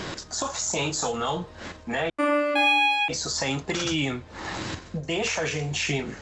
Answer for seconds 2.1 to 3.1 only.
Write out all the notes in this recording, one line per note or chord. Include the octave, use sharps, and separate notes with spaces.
D4
G#5